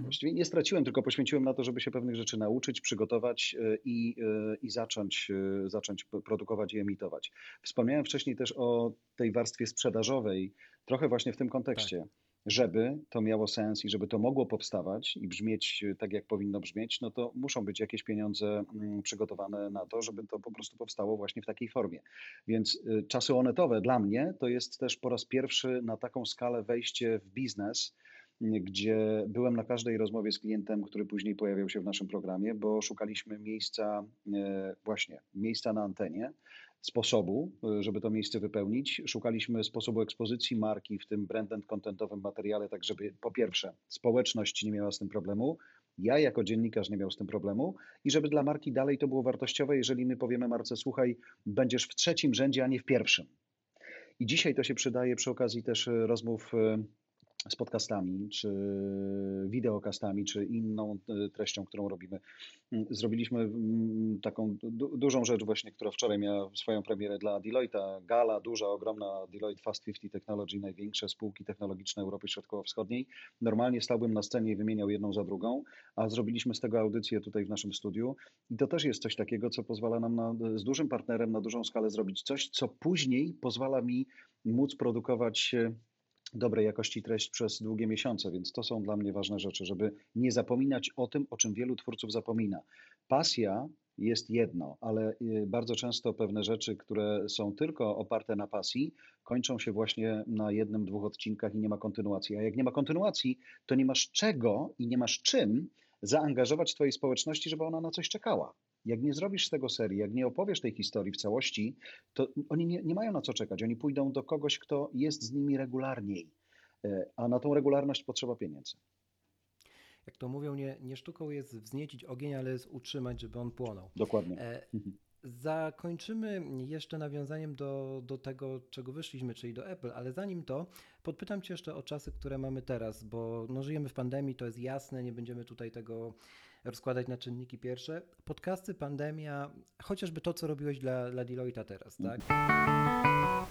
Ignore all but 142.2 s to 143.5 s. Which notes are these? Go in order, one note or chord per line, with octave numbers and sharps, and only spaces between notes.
D3 A4
A3 F#4
D3 A4
B3
D3 B4
F#3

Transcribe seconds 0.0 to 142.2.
Właściwie nie straciłem, tylko poświęciłem na to, żeby się pewnych rzeczy nauczyć, przygotować e, i, e, i zacząć, zacząć produkować i emitować. Wspomniałem wcześniej też o tej warstwie sprzedażowej, trochę właśnie w tym kontekście. Tak żeby to miało sens i żeby to mogło powstawać i brzmieć tak, jak powinno brzmieć, no to muszą być jakieś pieniądze mm, przygotowane na to, żeby to po prostu powstało właśnie w takiej formie. Więc czasy onetowe dla mnie to jest też po raz pierwszy na taką skalę wejście w biznes, gdzie byłem na każdej rozmowie z klientem, który później pojawiał się w naszym programie, bo szukaliśmy miejsca, e, właśnie miejsca na antenie, sposobu, e, żeby to miejsce wypełnić. Szukaliśmy sposobu ekspozycji marki w tym brand and contentowym materiale, tak żeby po pierwsze społeczność nie miała z tym problemu, ja jako dziennikarz nie miał z tym problemu i żeby dla marki dalej to było wartościowe, jeżeli my powiemy marce, słuchaj, będziesz w trzecim rzędzie, a nie w pierwszym. I dzisiaj to się przydaje przy okazji też rozmów e, z podcastami, czy wideokastami, czy inną e, treścią, którą robimy. Mm, zrobiliśmy mm, taką du dużą rzecz właśnie, która wczoraj miała swoją premierę dla Deloitte'a. Gala, duża, ogromna Deloitte Fast 50 Technology, największe spółki technologiczne Europy Środkowo-Wschodniej. Normalnie stałbym na scenie i wymieniał jedną za drugą, a zrobiliśmy z tego audycję tutaj w naszym studiu i to też jest coś takiego, co pozwala nam na, z dużym partnerem na dużą skalę zrobić coś, co później pozwala mi móc produkować dobrej jakości treść przez długie miesiące, więc to są dla mnie ważne rzeczy, żeby nie zapominać o tym, o czym wielu twórców zapomina. Pasja jest jedno, ale y, bardzo często pewne rzeczy, które są tylko oparte na pasji, kończą się właśnie na jednym, dwóch odcinkach i nie ma kontynuacji. A jak nie ma kontynuacji, to nie masz czego i nie masz czym zaangażować Twojej społeczności, żeby ona na coś czekała. Jak nie zrobisz z tego serii, jak nie opowiesz tej historii w całości, to oni nie, nie mają na co czekać. Oni pójdą do kogoś, kto jest z nimi regularniej, e, a na tą regularność potrzeba pieniędzy. Jak to mówią, nie, nie sztuką jest wzniecić ogień, ale jest utrzymać, żeby on płonął. Dokładnie. E, mhm. Zakończymy jeszcze nawiązaniem do, do tego, czego wyszliśmy, czyli do Apple, ale zanim to, podpytam Cię jeszcze o czasy, które mamy teraz, bo no, żyjemy w pandemii, to jest jasne, nie będziemy tutaj tego rozkładać na czynniki pierwsze. Podcasty, pandemia, chociażby to, co robiłeś dla, dla Deloitte teraz, tak?